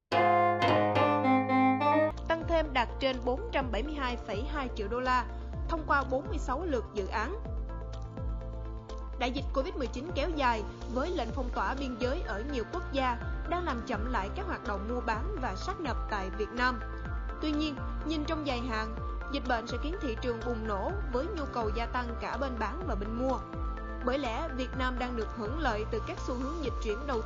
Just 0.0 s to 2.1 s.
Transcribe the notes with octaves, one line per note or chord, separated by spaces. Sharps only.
G#2 F4
G2 F4
G#2 D#4
G#2 D4
C4
C4
D4
D#4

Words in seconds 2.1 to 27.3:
tăng thêm đạt trên 472,2 triệu đô la thông qua 46 lượt dự án. Đại dịch Covid-19 kéo dài với lệnh phong tỏa biên giới ở nhiều quốc gia đang làm chậm lại các hoạt động mua bán và sát nhập tại Việt Nam. Tuy nhiên, nhìn trong dài hạn, dịch bệnh sẽ khiến thị trường bùng nổ với nhu cầu gia tăng cả bên bán và bên mua. Bởi lẽ Việt Nam đang được hưởng lợi từ các xu hướng dịch chuyển đầu